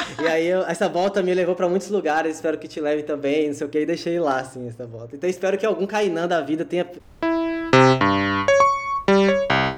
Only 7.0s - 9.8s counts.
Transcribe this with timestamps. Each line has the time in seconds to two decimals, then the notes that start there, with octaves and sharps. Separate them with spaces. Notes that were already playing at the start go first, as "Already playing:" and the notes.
7.22 E4
7.73 C3
8.01 G2
8.48 C#5
8.60 C#6
9.08 G3
9.28 C#5
9.50 C2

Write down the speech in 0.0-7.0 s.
E aí eu- essa bota me levou pra muitos lugares, espero que te leve também, não sei o que, e deixei lá, assim, essa bota. Então espero que algum Kainan da vida tenha,